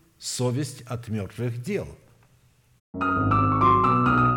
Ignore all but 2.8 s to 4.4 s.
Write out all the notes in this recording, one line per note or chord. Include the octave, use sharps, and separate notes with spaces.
F#2
D#6 F6
G#1
D6 E6
G#1
C#6
F#3 C6 D6
B2 D6 E6
B1 D#6 F6
D#6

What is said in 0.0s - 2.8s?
совесть от мертвых дел–